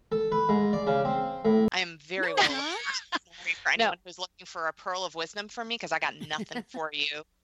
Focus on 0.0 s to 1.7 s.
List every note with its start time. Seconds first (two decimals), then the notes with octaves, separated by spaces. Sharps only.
0.12 A4
0.32 B4
0.49 G#2
0.73 D5
0.87 C#3
1.05 C4
1.45 A2